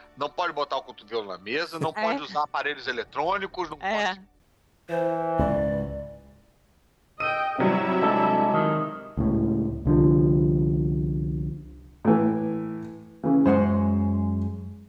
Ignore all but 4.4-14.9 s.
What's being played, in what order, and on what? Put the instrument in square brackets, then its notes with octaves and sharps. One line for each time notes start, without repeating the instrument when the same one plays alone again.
[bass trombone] E3 [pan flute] C5
[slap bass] C#2 G#2 [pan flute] D5
[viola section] D#5 G5 [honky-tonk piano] E6 D#7
[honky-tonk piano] C3 F#3 G3 [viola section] E4 E5
[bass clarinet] G#3 [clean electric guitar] D4 A4
[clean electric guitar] D#3
[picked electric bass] C#2 A2
C2 D3 F3
[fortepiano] A2 E3
C#3 E3
[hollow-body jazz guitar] F#2 G#3 F#5 [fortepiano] C5